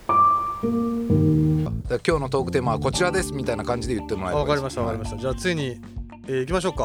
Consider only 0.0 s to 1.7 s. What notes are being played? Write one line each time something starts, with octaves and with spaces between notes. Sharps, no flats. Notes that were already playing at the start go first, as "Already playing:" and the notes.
D6
A#3
D#2